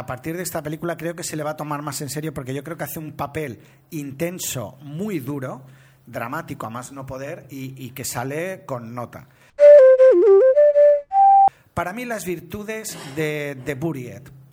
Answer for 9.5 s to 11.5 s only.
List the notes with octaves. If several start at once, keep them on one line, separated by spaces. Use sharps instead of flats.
D5
C5
C5
F4
A#4
G4
C5
D5
D5
G5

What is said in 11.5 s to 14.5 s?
Para mí las virtudes de, de Buriet.